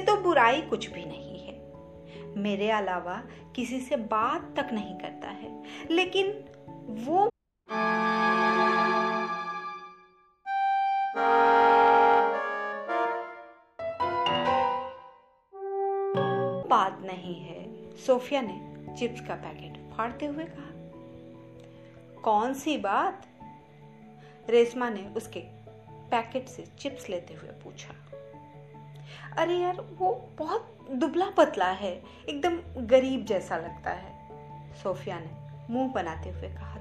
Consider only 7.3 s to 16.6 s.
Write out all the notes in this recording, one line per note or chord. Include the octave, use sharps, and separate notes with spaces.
F3 F#3 A3 G#5 D6
G5
G#3 A#3 C#4 G#4 A#4 G5
G#3 C#5 D5
E4 F4 A#4 D5 F5
E5
F4 B4 B5
E2 F7
B4 C5 G5 A#5 B5
G4
B1 C#5